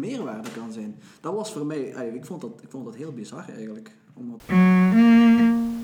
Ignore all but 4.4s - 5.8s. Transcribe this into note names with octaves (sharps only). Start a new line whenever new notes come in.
F#3
A#3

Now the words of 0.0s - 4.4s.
meerwaarde kan zijn? Dat was voor mij, ik vond dat, ik vond dat heel bizar eigenlijk, om dat